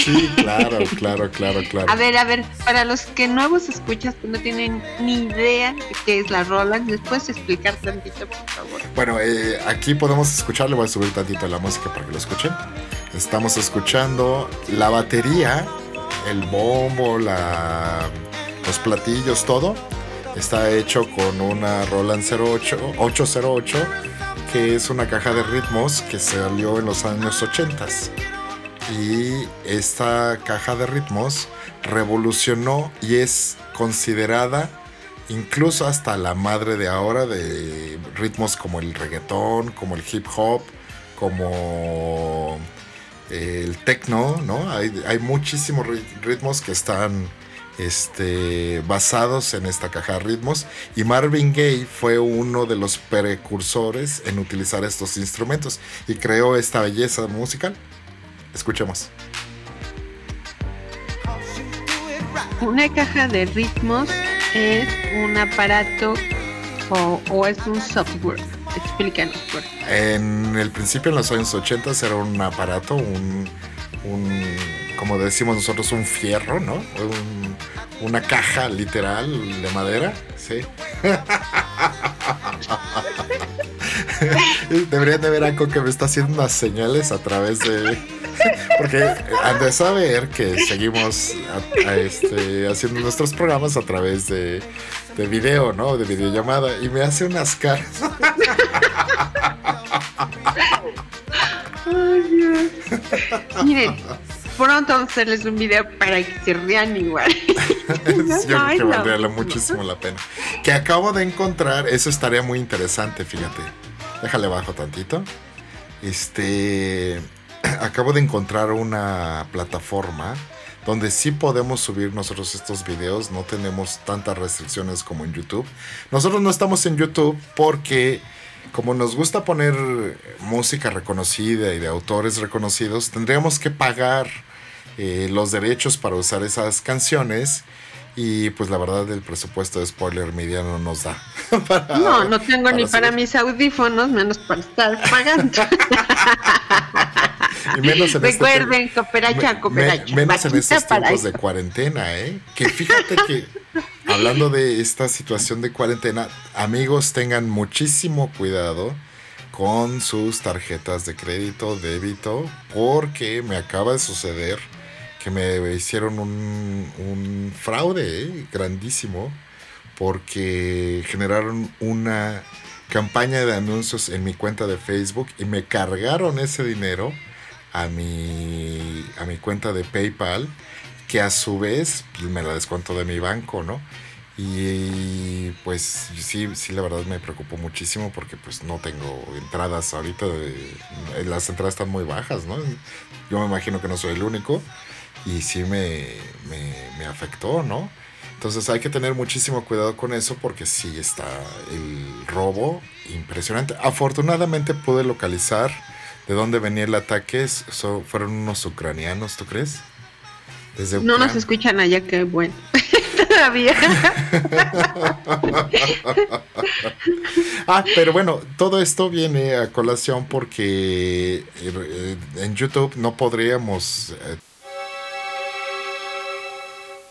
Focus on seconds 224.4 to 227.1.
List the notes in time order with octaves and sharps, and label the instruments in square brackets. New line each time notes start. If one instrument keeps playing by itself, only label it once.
[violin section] G4 C#5 C#6 E6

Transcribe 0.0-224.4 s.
Sí, claro, claro, claro, claro. A ver, a ver, para los que nuevos escuchas que no tienen ni idea de qué es la Roland, ¿les puedes explicar tantito, por favor? Bueno, eh, aquí podemos escuchar, le voy a subir tantito la música para que lo escuchen. Estamos escuchando la batería, el bombo, la, los platillos, todo. Está hecho con una Roland 08, 808 que es una caja de ritmos que salió en los años 80. y esta caja de ritmos revolucionó y es considerada incluso hasta la madre de ahora de ritmos como el reggaetón, como el hip hop, como el techno, ¿no? Hay, hay muchísimos ritmos que están este, basados en esta caja de ritmos y Marvin Gaye fue uno de los precursores en utilizar estos instrumentos y creó esta belleza musical. Escuchemos. Una caja de ritmos es un aparato o, es un software. Explícanos. En el principio, en los años 80, era un aparato, un, un como decimos nosotros, un fierro, ¿no? Una caja literal de madera, sí. Deberían de ver algo que me está haciendo unas señales a través de. Porque han de saber que seguimos este, haciendo nuestros programas a través de, de video, ¿no? De videollamada. Y me hace unas caras. Miren, pronto vamos a hacerles un video para que se rían igual. Yo creo que valdría muchísimo la pena. Que acabo de encontrar, eso estaría muy interesante, fíjate. Déjale bajo tantito. Este. Acabo de encontrar una plataforma donde sí podemos subir nosotros estos videos, no tenemos tantas restricciones como en YouTube. Nosotros no estamos en YouTube porque como nos gusta poner música reconocida y de autores reconocidos, tendríamos que pagar eh, los derechos para usar esas canciones. Y pues la verdad el presupuesto de Spoiler Media no nos da. no, no tengo ni para mis audífonos, menos para estar pagando. y menos en este Recuerden, este, cooperacha, cooperacha. menos en estos tiempos de cuarentena, ¿eh? Que fíjate que hablando de esta situación de cuarentena, amigos, tengan muchísimo cuidado con sus tarjetas de crédito, débito, porque me acaba de suceder que me hicieron un, fraude ¿eh? grandísimo, porque generaron una campaña de anuncios en mi cuenta de Facebook y me cargaron ese dinero a mi, a mi cuenta de PayPal, que a su vez pues, me la descuento de mi banco, ¿no? Y pues sí, sí, la verdad me preocupó muchísimo porque pues no tengo entradas ahorita. las entradas están muy bajas, ¿no? Yo me imagino que no soy el único y sí me, me, afectó, ¿no? Entonces hay que tener muchísimo cuidado con eso porque sí está el robo impresionante. Afortunadamente pude localizar de dónde venía el ataque. fueron unos ucranianos, ¿tú crees? no nos escuchan allá, qué bueno. Todavía. ah, pero bueno, todo esto viene a colación porque eh, en YouTube no podríamos eh,